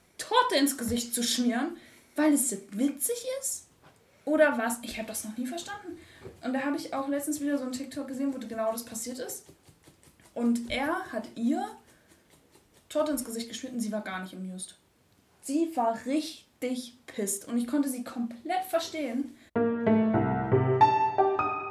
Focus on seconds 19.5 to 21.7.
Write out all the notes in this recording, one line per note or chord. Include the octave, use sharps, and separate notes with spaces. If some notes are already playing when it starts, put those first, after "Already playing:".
A#3
A3
C2
C3
A5
G4
D#6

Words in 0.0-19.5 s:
Torte ins Gesicht zu schmieren, weil es witzig ist? Oder was? Ich habe das noch nie verstanden. Und da habe ich auch letztens wieder so einen TikTok gesehen, wo genau das passiert ist. Und er hat ihr Torte ins Gesicht geschmiert und sie war gar nicht amused. Sie war richtig pisst und ich konnte sie komplett verstehen.